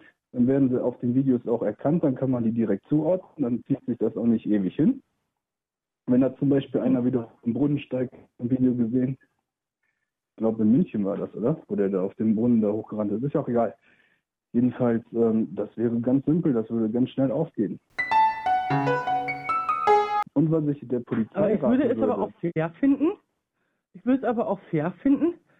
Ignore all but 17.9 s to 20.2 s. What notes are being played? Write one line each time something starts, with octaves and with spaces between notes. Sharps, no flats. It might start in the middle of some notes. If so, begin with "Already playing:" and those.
B6
A5
F#5
C#3
B4
F#5
C#7
E6
D#6
G#4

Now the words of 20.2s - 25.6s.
Und was ich der Polizei Aber ich würde es aber auch fair finden. Ich würde es aber auch fair finden,